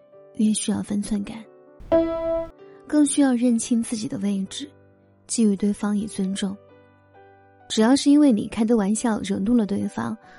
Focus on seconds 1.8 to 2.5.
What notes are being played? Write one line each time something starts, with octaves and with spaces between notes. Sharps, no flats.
E4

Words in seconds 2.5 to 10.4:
更需要认清自己的位置，给予对方以尊重。只要是因为你开的玩笑惹怒了对方。